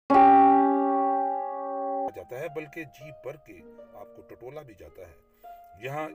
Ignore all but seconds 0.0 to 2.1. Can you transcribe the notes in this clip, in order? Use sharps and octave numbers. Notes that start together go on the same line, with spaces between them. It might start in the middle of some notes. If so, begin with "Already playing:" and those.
C#4 G4